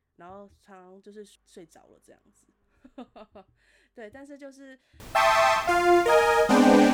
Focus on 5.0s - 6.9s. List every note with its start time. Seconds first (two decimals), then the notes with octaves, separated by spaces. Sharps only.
5.15 E5 G5 A5 C6 C#6 D#6
5.67 F4 F5
6.06 A#4 D#5 G#5
6.49 G#3 B3 C4 D4 G5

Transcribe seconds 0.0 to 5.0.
然后常常就是睡着了这样子。对，但是就是，